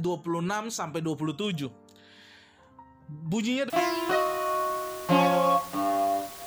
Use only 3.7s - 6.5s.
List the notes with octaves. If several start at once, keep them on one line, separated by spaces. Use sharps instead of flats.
E4 F4
F#4 D#5
F3 C#4
G2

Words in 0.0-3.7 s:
26 sampai 27. Bunyinya